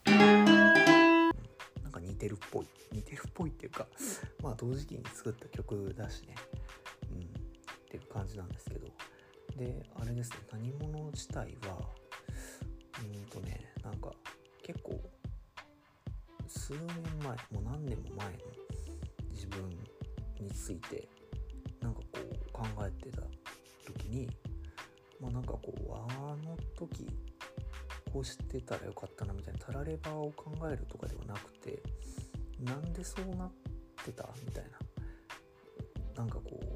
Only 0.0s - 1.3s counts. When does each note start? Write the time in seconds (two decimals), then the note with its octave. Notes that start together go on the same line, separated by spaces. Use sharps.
0.07 G#2 G4
0.20 G#4
0.46 E4
0.75 G4
0.87 E4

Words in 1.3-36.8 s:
なんか似てるっぽい。似てるっぽいっていうかまあ同時期に作った曲だしね。うんっていう感じなんですけど。であれですね何者自体はうんとねなんか結構数年前もう何年も前の自分についてなんかこう考えてた時にまあなんかこうあの時こうしてたらよかったなみたいなたらればを考えるとかではなくてなんでそうなってたみたいななんかこ